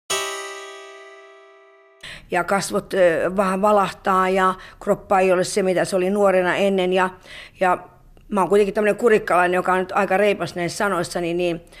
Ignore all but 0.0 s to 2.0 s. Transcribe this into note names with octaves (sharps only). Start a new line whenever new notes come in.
E4 G4 C#5 D#5 E5 G#5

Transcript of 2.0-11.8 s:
ja kasvot vähän valahtaa ja kroppa ei ole se, mitä se oli nuorena ennen ja, ja mä oon kuitenkin tämmöinen kurikkalainen, joka on nyt aika reipas näissä sanoissa, niin, niin,